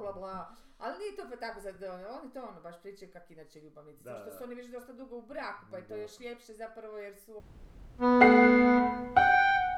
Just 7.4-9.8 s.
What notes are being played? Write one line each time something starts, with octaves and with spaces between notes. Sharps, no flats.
B3
A3 F#5 C7
F#5 G5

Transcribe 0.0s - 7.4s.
bla, bla. Ali nije to pa tako sad, ono, oni to ono baš pričaju kak inače ljubavnici, Da, zato što da. su oni već dosta dugo u braku, pa je to još ljepše zapravo jer su